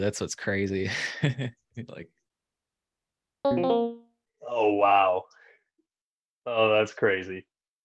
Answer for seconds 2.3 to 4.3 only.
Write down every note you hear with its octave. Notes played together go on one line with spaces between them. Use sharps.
C#4
B2
F3
C4
A#3